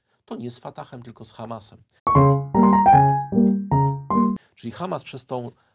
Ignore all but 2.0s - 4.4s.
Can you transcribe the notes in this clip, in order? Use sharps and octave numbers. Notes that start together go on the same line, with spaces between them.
C#6
C#3 C6
G3 A#3 A#5
C6
A#5
G5
C#3 G#5
G3 A#3
C#3 A#5
G3 A#3 C6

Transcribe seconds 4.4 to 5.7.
Czyli Hamas przez tą